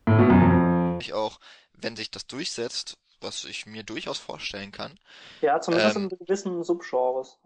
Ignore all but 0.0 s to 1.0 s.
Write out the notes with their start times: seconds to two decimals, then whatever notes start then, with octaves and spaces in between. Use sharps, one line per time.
0.07 A2
0.19 B2
0.30 F#2
0.41 F2